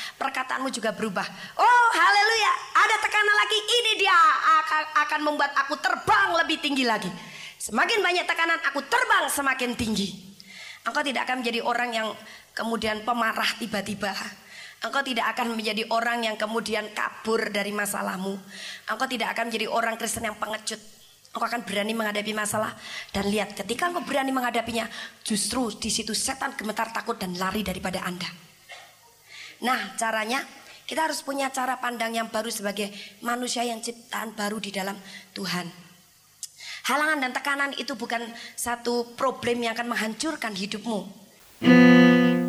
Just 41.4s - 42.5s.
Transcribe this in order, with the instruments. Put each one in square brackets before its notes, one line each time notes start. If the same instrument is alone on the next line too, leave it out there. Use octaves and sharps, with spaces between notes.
[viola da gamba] F3 B3